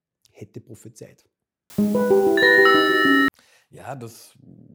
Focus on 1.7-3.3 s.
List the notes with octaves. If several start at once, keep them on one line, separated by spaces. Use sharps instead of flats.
G#3
B4
G4
E4
A6
B4 A#6
G4
E6
D#4
F#4
C#4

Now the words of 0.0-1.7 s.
hätte prophezeit.